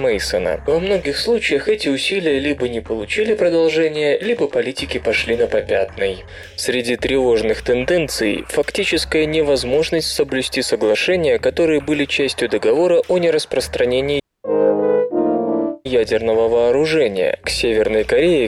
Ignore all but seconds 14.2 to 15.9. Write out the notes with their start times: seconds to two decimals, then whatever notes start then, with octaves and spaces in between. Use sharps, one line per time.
14.45 G#2 D#3 G#3 A#4 C5
14.78 A4 B4
15.11 A2 F3 A#3 D#4 F4
15.44 D4 E4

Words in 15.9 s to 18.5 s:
ядерного вооружения. К Северной Корее,